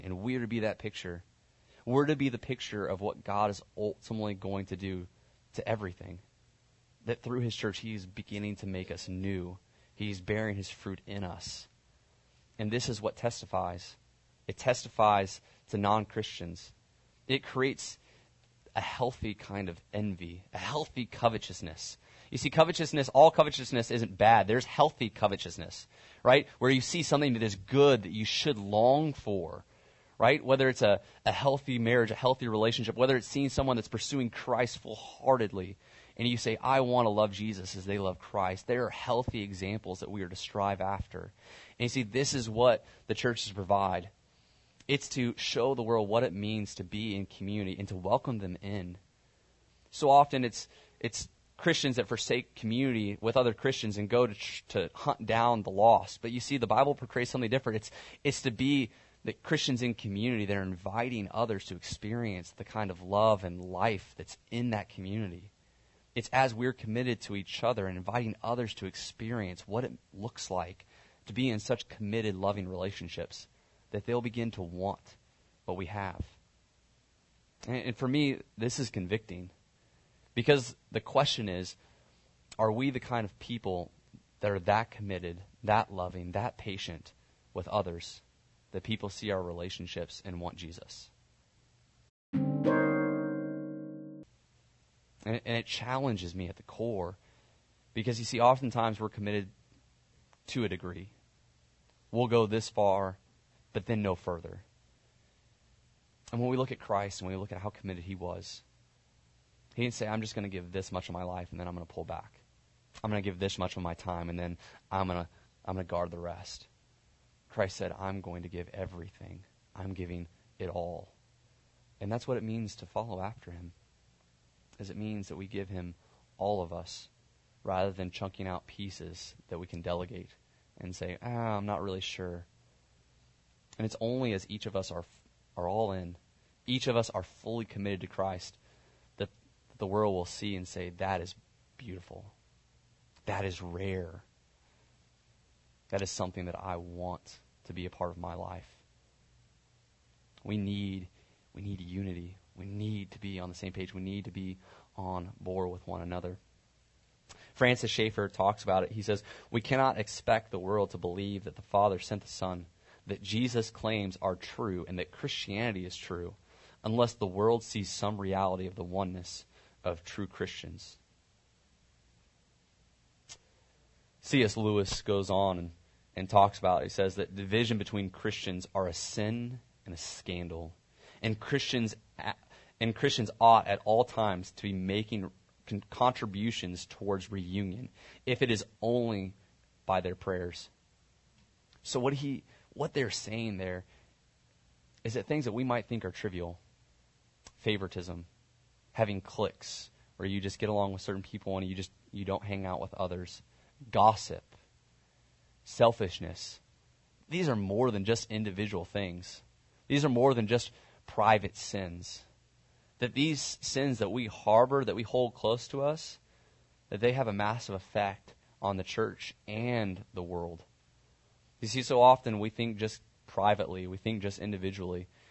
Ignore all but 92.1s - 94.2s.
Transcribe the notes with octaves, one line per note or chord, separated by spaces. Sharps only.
D3 G3 C4 C#4
B3 D#4 A#4 C5 C#5